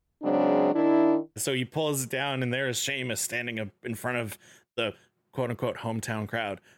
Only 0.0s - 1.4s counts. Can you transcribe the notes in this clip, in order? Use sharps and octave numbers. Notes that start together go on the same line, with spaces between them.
C#3 F#3 G#3 C4 D4
D#3 D4 E4